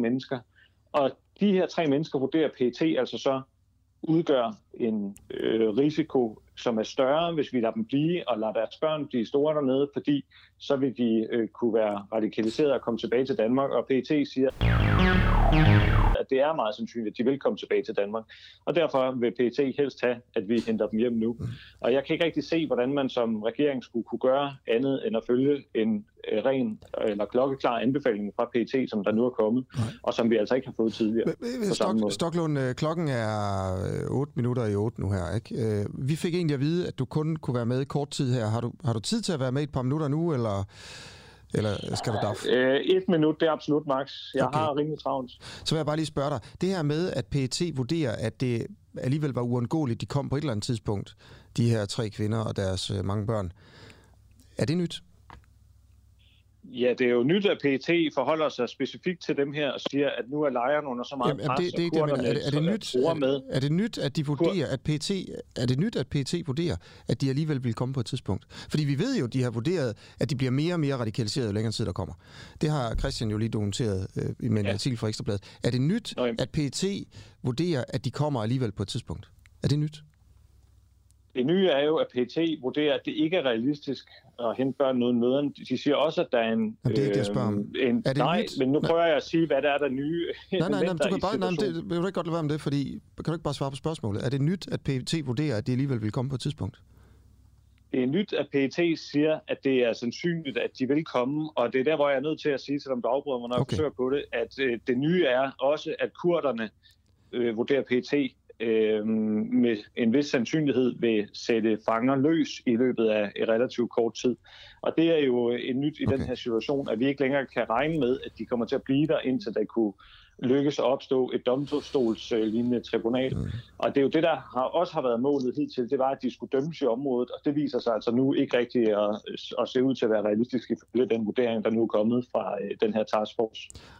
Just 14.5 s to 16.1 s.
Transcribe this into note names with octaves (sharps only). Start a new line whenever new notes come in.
A#1
G#1
F#3
D1
D#3
G#2
D1